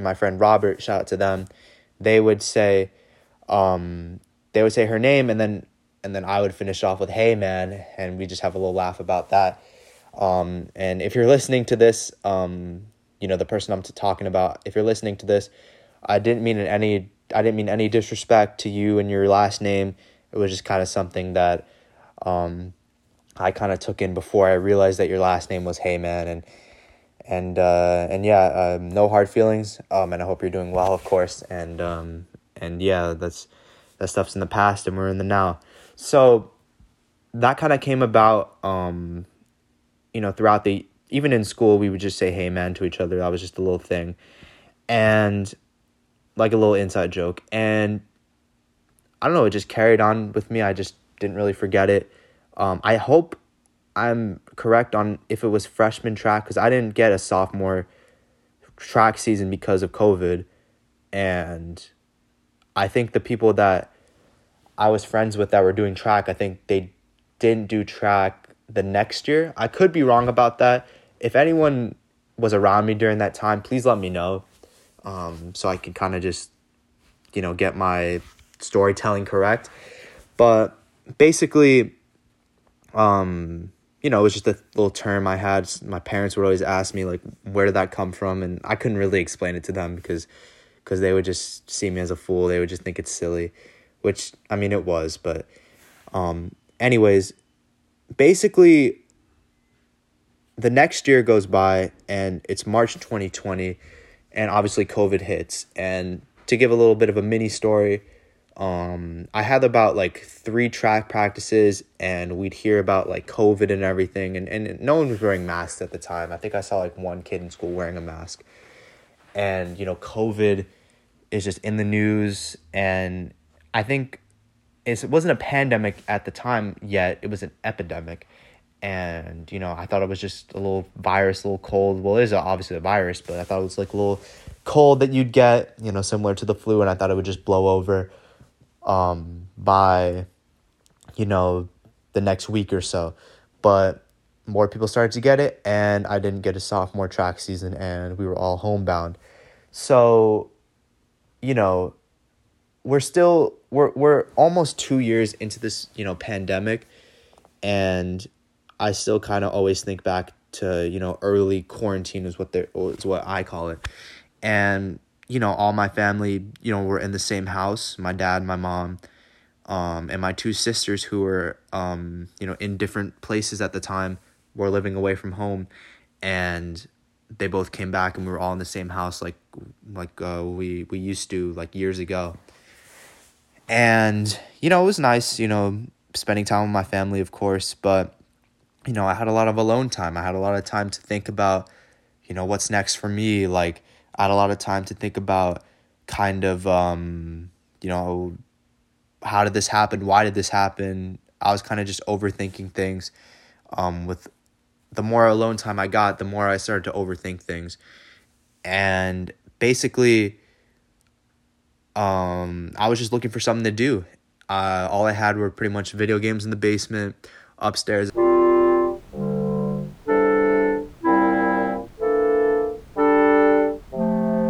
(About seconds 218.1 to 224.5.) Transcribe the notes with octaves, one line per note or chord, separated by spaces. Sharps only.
A#2 G3 C4 F4
D2 D3 G3
E2 C3 G3 D4 A4
C2 A#2 G3 C4 E4
E3 A#3 D4 A4
G3 D4 A4
C3 F3 A3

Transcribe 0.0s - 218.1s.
my friend robert shout out to them they would say um, they would say her name and then and then I would finish off with "Hey, man," and we just have a little laugh about that. Um, and if you're listening to this, um, you know the person I'm talking about. If you're listening to this, I didn't mean any. I didn't mean any disrespect to you and your last name. It was just kind of something that um, I kind of took in before I realized that your last name was Heyman, and and uh, and yeah, um, no hard feelings. Um, and I hope you're doing well, of course. And um, and yeah, that's that stuff's in the past, and we're in the now. So that kind of came about, um, you know, throughout the, even in school, we would just say, hey, man, to each other. That was just a little thing. And like a little inside joke. And I don't know, it just carried on with me. I just didn't really forget it. Um, I hope I'm correct on if it was freshman track because I didn't get a sophomore track season because of COVID. And I think the people that I was friends with that were doing track, I think they didn't do track the next year. I could be wrong about that. If anyone was around me during that time, please let me know. Um, so I can kind of just, you know, get my storytelling correct. But basically, um, you know, it was just a little term I had. My parents would always ask me like, where did that come from? And I couldn't really explain it to them because because they would just see me as a fool. They would just think it's silly, which I mean it was, but um anyways, basically the next year goes by and it's March 2020 and obviously COVID hits and to give a little bit of a mini story, um, I had about like three track practices and we'd hear about like COVID and everything and, and no one was wearing masks at the time. I think I saw like one kid in school wearing a mask. And, you know, COVID is just in the news and I think it wasn't a pandemic at the time yet, it was an epidemic. And, you know, I thought it was just a little virus, a little cold. Well, it is obviously a virus, but I thought it was like a little cold that you'd get, you know, similar to the flu, and I thought it would just blow over um, by, you know, the next week or so. But more people started to get it, and I didn't get a sophomore track season, and we were all homebound. So, you know, we're still we're we're almost two years into this, you know, pandemic, and I still kind of always think back to you know early quarantine is what they is what I call it, and you know all my family you know were in the same house my dad my mom um, and my two sisters who were um, you know in different places at the time were living away from home and they both came back and we were all in the same house like like uh, we we used to like years ago and you know it was nice you know spending time with my family of course but you know i had a lot of alone time i had a lot of time to think about you know what's next for me like I had a lot of time to think about kind of um, you know how did this happen? Why did this happen? I was kind of just overthinking things. Um, with the more alone time I got, the more I started to overthink things, and basically, um, I was just looking for something to do. Uh, all I had were pretty much video games in the basement. Upstairs,